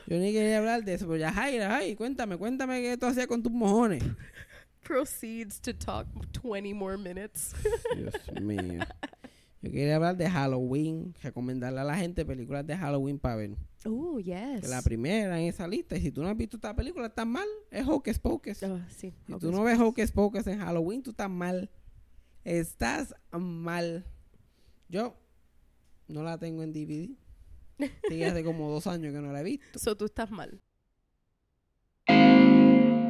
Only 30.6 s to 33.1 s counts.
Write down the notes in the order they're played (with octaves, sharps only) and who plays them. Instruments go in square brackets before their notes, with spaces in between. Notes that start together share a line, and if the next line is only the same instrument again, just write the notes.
[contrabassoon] G#1 [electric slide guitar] A#3 C5 F5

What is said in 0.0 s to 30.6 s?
Yo ni quería hablar de eso. Pero ya, Jaira, ay, cuéntame, cuéntame qué tú hacías con tus mojones. Proceeds to talk 20 more minutes. Dios mío. Yo quería hablar de Halloween, recomendarle a la gente películas de Halloween para ver. Oh, yes. La primera en esa lista, y si tú no has visto esta película, estás mal, es Hocus Pocus. Ah, sí. Si tú no ves Hocus Pocus en Halloween, tú estás mal. Estás mal. Yo no la tengo en DVD. Sí, hace como dos años que no la he visto. So, tú estás mal.